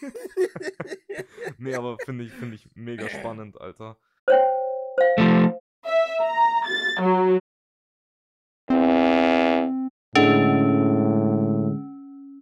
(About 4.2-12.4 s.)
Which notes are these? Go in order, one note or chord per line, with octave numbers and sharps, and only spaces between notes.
C5 C#5 G5
C5 F5
F3 A3
E5
A#5
A6
F#3
E2 C4
A2 D3 G#3 C#4 G#4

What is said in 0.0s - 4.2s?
Nee, aber finde ich, finde ich mega spannend, Alter.